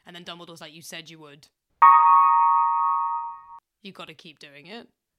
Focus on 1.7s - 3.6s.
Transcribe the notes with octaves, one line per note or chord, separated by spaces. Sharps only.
A#5 C#6 D#6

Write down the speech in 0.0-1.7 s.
And then Dumbledore's like, you said you would.